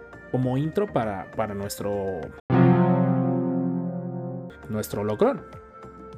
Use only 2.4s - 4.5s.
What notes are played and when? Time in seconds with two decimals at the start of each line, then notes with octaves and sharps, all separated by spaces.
2.50 C3 F3 F#3